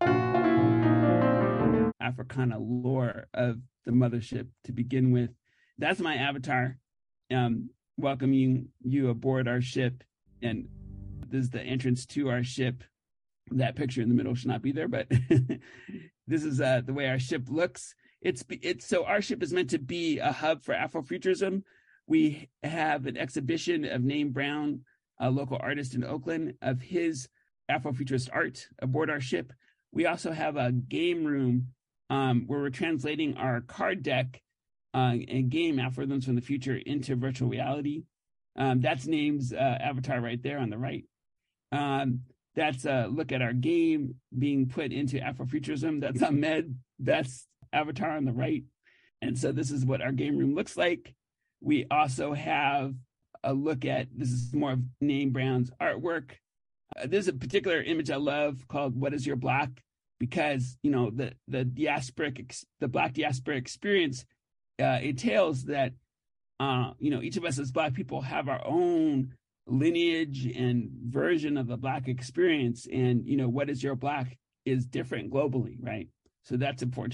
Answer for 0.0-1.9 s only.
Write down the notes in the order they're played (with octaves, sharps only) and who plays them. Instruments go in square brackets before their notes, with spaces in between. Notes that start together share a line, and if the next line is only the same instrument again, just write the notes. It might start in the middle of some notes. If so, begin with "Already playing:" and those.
[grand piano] F4
[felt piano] A#1 [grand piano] F#4
[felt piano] A#2 [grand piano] F4
[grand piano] E4
[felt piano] A#1
[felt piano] A#2 [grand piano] D#4
[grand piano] D4
[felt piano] F3
[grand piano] C4
[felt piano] A#2
[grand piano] G3
[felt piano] D#2 [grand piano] A3
[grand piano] A3